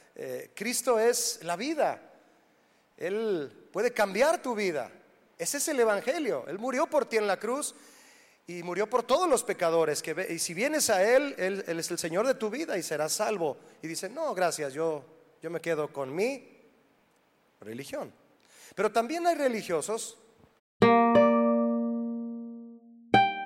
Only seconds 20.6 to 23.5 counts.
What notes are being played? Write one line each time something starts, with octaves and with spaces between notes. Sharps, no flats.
A#3
D5
G5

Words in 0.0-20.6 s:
eh, Cristo es la vida. Él puede cambiar tu vida. Ese es el Evangelio. Él murió por ti en la cruz y murió por todos los pecadores. Que, y si vienes a él, él, es el Señor de tu vida y serás salvo. Y dice, no, gracias, yo, yo me quedo con mi religión. Pero también hay religiosos